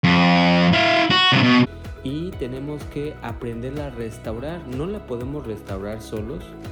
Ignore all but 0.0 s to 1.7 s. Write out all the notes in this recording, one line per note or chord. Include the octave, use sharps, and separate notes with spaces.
F2
E4 F5
F#4
G2 C3
B2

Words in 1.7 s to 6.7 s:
y tenemos que aprenderla a restaurar. No la podemos restaurar solos.